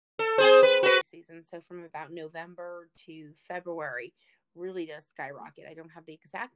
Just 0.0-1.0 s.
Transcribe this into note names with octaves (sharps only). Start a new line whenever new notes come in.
A4
C4 G#4 C5
B4
F#4 B4